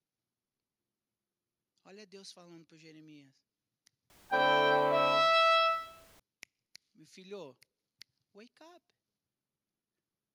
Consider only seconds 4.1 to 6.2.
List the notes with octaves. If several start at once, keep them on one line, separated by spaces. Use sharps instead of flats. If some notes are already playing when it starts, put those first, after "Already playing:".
D3 A3 C4 E4 G5
E5